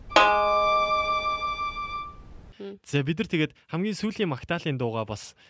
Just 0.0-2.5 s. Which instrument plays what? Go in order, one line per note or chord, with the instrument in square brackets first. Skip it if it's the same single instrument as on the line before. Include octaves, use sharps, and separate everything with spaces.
[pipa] G#3 [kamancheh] D6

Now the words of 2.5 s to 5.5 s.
За бид нар тэгээд хамгийн сүүлийн магтаалын дууга бас